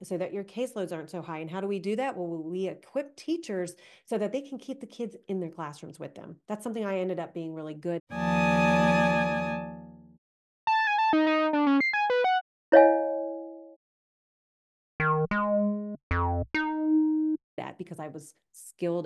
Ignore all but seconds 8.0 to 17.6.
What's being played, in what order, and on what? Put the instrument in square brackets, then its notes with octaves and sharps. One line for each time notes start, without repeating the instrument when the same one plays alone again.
[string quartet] D#2 F3 D5 G#5 A5 D#6
[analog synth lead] A5
G#5
A5
D#4
D#4
D4
C#4
C7
G#5
B4
F#5
[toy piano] E4 C#5 D#5 F5 G#5
[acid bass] D#3
G#3
F2
D#4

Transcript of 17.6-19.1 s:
at because I was skilled